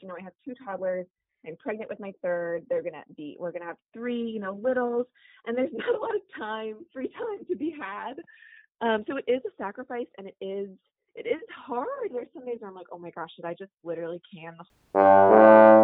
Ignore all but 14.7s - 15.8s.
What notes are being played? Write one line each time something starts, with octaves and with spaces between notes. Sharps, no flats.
G2
A2